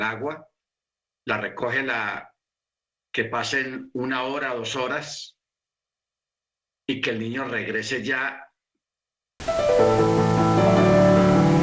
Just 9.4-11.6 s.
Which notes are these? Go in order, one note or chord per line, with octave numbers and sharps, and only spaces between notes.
E5
D5
B4
A2 A4
E3 A4
A2
A2
F#3 D5
E5
D2 D5
F#3
D2
E3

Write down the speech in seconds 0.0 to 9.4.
agua, la recoge la, que pasen una hora, dos horas y que el niño regrese ya.